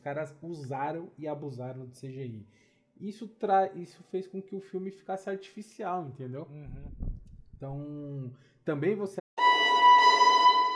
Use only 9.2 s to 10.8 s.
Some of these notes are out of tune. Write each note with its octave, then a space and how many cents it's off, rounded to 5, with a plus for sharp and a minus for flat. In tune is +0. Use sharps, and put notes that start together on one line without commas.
B5 -5
B5 +25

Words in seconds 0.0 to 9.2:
caras usaram e abusaram de CGI. Isso, tra... Isso fez com que o filme ficasse artificial, entendeu? Uhum. Então, também você